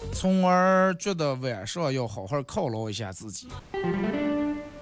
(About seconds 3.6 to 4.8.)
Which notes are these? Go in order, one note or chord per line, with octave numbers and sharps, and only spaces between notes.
G4
F3
G3
A3
D4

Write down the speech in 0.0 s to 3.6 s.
从而觉得晚上要好好犒劳一下自己。